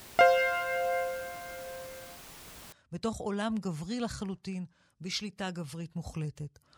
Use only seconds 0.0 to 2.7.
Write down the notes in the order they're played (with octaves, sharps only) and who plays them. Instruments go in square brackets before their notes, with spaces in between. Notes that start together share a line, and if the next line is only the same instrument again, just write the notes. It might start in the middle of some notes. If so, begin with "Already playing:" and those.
[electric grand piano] C5 F5